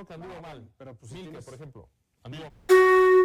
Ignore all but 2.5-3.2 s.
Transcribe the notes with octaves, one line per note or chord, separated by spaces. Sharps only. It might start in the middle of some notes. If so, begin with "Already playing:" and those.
F#4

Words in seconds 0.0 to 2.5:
que anduvo mal. Pero pues, por ejemplo amigo